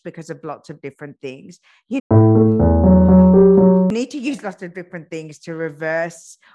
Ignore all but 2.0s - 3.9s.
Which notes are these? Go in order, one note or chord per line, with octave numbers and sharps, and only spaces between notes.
A2
A3
E2
F#3
F#3
G4
F#3